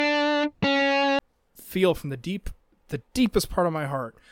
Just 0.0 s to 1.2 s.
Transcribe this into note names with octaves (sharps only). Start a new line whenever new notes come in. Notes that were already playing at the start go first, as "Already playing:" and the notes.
Already playing: D4
C#4